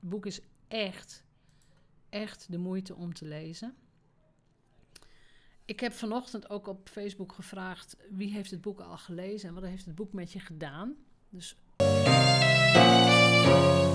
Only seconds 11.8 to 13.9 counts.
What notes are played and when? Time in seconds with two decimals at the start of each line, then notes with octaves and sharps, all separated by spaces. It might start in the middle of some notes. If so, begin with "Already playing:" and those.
Already playing: G2 D3 G3 A#3 C#5
12.06 C2 C3 D#3 F5
12.41 E5
12.75 A#2 F3 A#3 C#4 F#5
13.09 D5
13.43 F#2 C#3 F3 C#5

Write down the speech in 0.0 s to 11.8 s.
boek is echt, echt de moeite om te lezen. Ik heb vanochtend ook op Facebook gevraagd wie heeft het boek al gelezen en wat heeft het boek met je gedaan. Dus